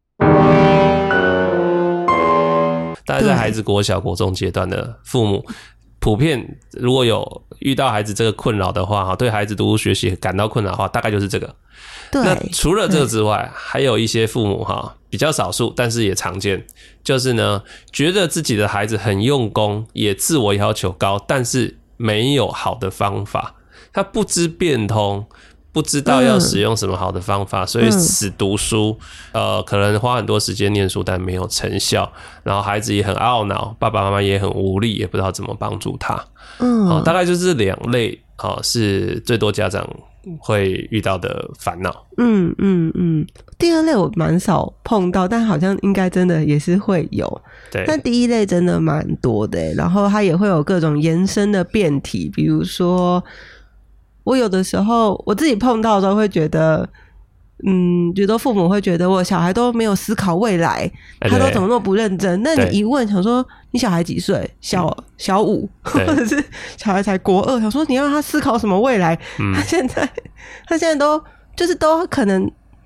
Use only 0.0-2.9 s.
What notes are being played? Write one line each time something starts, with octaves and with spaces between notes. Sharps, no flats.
E1 E2 D#3 G3
F#2 F#6
F3
E2 C6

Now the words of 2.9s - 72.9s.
但是在孩子国小、国中阶段的父母。普遍如果有遇到孩子这个困扰的话，哈，对孩子读书学习感到困扰的话，大概就是这个。那，除了这个之外，还有一些父母哈比较少数，但是也常见，就是呢觉得自己的孩子很用功，也自我要求高，但是没有好的方法，他不知变通。不知道要使用什么好的方法，所以死读书，呃，可能花很多时间念书，但没有成效，然后孩子也很懊恼，爸爸妈妈也很无力，也不知道怎么帮助他。嗯，好、大概就是两类，好、是最多家长会遇到的烦恼。嗯嗯嗯，第二类我蛮少碰到，但好像应该真的也是会有。对，但第一类真的蛮多的欸，然后它也会有各种延伸的变体，比如说我有的时候我自己碰到的时候会觉得。嗯，觉得父母会觉得我小孩都没有思考未来，他都怎么那么不认真？那你一问，想说你小孩几岁？小小五， 或者是小孩才国二，想说你要让他思考什么未来？嗯他现在他现在都就是都可能